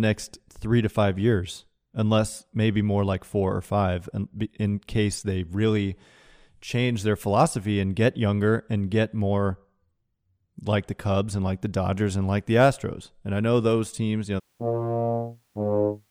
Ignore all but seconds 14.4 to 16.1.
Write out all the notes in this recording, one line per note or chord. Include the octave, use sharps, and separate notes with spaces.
A#2
G#2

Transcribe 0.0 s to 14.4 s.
next three to five years, unless maybe more like four or five, in case they really change their philosophy and get younger and get more like the Cubs and like the Dodgers and like the Astros. And I know those teams, you know,